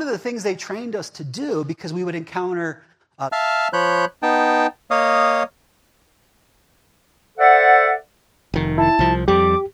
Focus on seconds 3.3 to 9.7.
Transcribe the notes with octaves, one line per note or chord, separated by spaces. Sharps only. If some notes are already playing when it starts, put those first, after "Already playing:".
E5 F5 A5 F6
F3 C#5 B5 F#6 G6
B3 D#4 G5 A5
A#3 C#5 D#5 F5 D#6
A4 C5 D5 E5 F#5
F1 D#3
E4 A5
C2 F3
F2 G3 G4 D6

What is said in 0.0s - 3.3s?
of the things they trained us to do, because we would encounter uh,